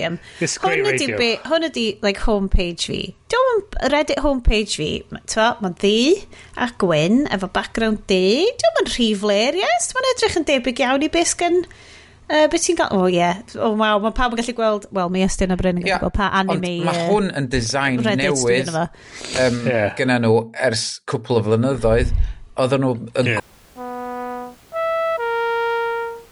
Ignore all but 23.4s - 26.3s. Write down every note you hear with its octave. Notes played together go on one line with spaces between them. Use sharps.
B3
E5
A#4